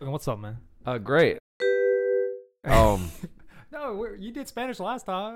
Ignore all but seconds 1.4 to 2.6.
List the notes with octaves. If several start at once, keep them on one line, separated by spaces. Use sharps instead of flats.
G4 B4